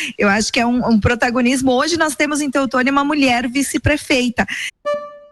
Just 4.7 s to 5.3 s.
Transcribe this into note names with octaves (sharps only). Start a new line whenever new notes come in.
D5